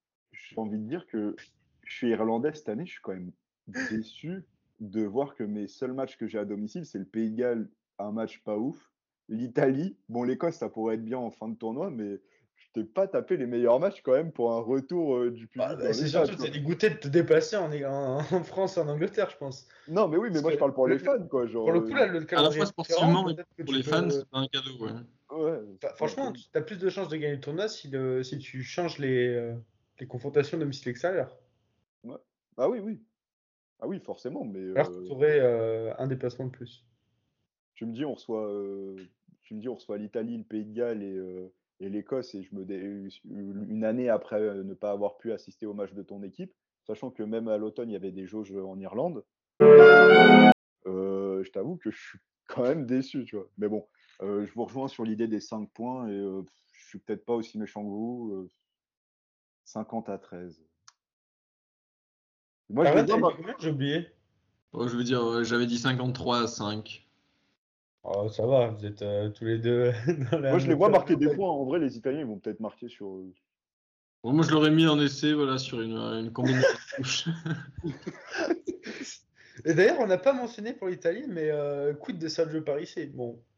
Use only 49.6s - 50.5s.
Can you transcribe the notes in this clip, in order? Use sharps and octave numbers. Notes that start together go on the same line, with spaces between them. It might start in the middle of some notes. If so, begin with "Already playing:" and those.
Already playing: D3 F#3 A3
F5
F3 G#3 B3 D#4 F#5